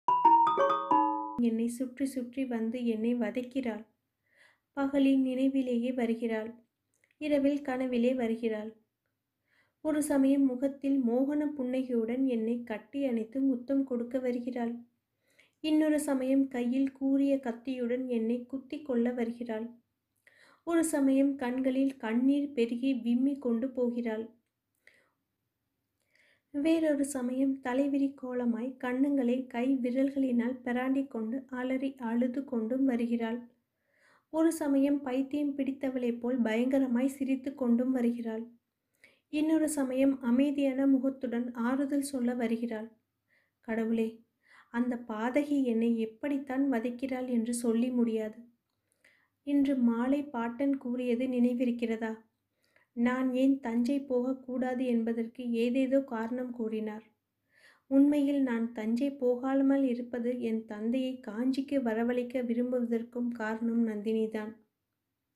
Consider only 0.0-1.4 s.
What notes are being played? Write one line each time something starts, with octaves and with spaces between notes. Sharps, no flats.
B5
E4 A#5
D#6
G#4 C#5 C#6
D#6
D#4 B5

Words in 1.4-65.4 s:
என்னை சுற்றி சுற்றி வந்து என்னை வதைக்கிறாள். பகலின் நினைவிலேயே வருகிறாள். இரவில் கனவிலே வருகிறாள். ஒரு சமயம் முகத்தில் மோகன புன்னகையுடன் என்னை கட்டி அணைத்து முத்தம் கொடுக்க வருகிறாள். இன்னொரு சமயம் கையில் கூறிய கத்தியுடன் என்னை குத்தி கொள்ள வருகிறாள். ஒரு சமயம் கண்களில் கண்ணீர் பெருகி விம்மி கொண்டு போகிறாள். வேறொரு சமயம் தலைவிரி கோலமாய் கண்ணங்களை கை விரல்களினால் பெராண்டி கொண்டு அலறி அழுது கொண்டும் வருகிறாள். ஒரு சமயம் பைத்தியம் பிடித்தவளைப் போல் பயங்கரமாய் சிரித்து கொண்டும் வருகிறாள். இன்னொரு சமயம் அமைதியான முகத்துடன் ஆறுதல் சொல்ல வருகிறாள். கடவுளே அந்த பாதகி என்னை எப்படித்தான் வதைக்கிறாள் என்று சொல்லி முடியாது. இன்று மாலை பாட்டன் கூறியது நினைவிருக்கிறதா? நான் ஏன் தஞ்சை போகக்கூடாது என்பதற்கு ஏதேதோ காரணம் கூறினார். உண்மையில் நான் தஞ்சை போகாமல் இருப்பது என் தந்தையை காஞ்சிக்கு வரவழைக்க விரும்புவதற்கும் காரணம் நந்தினிதான்.